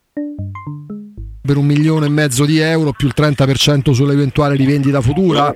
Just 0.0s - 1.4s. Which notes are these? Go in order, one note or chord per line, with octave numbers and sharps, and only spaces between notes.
D4
G2
C6
D3
G#3
G#1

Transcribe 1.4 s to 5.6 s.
per un milione e mezzo di euro più il 30% sull'eventuale rivendita futura.